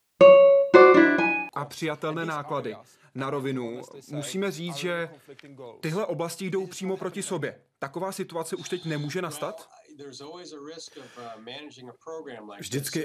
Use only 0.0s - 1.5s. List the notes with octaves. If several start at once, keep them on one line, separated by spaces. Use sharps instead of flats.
C#5
F#4 C5 D5
D4 E4
G#5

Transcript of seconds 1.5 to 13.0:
a přijatelné náklady. Na rovinu musíme říct, že tyhle oblasti jdou přímo proti sobě. Taková situace už teď nemůže nastat? Vždycky